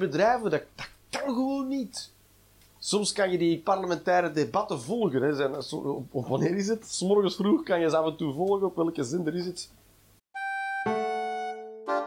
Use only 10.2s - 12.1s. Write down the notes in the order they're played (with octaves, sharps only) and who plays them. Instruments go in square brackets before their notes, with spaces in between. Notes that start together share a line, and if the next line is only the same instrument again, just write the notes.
[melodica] G5
[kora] A3 [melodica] F#5
[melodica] D4 F4 G4